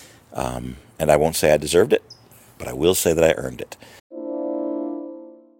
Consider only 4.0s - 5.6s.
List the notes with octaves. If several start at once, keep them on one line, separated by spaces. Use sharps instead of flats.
A#3 D4 E4 F4 C5 D5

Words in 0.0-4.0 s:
Um, and I won't say I deserved it, but I will say that I earned it.